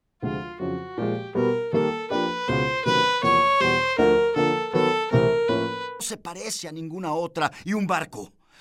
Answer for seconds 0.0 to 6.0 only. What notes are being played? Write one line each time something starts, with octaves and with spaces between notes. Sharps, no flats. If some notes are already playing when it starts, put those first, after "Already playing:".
D2 C3 F3 G#3 F4
F2 C#3 F#3 F#4
A#2 F3 G#3 G4
B2 G3 B3 A#4
D#3 G3 A#3 A4
F3 A#3 D4 G4 B4
C#2 B2 G#3 B3 C5
C3 D#3 F#3 A3 C#4 B4
E2 C3 F3 A#3 C#5
E2 B2 G3 C5
D2 D3 F3 A3 D4 A#4
D3 F3 A#3 A4
D#3 F#3 B3 A4
C2 C3 E3 A3 C4 A#4
A2 F3 A#3 C#4 E4 B4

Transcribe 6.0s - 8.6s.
se parece a ninguna otra y un barco.